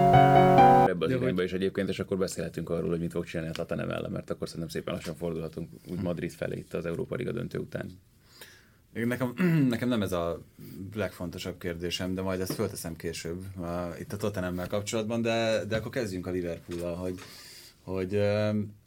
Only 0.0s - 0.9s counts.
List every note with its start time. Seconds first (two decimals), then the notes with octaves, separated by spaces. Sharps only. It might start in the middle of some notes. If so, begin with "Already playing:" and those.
Already playing: C#3 F#3 F5
0.13 C#3 F#5
0.35 F#3 F#5
0.58 B3 G5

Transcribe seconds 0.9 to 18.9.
ebbe az irányba hogy... is egyébként, és akkor beszélhetünk arról, hogy mit fog csinálni a Tatanem ellen, mert akkor szerintem szépen lassan fordulhatunk úgy Madrid felé itt az Európa Liga döntő után. Nekem, nekem nem ez a legfontosabb kérdésem, de majd ezt fölteszem később itt a Tottenhammel kapcsolatban, de, de akkor kezdjünk a Liverpool-al, hogy, hogy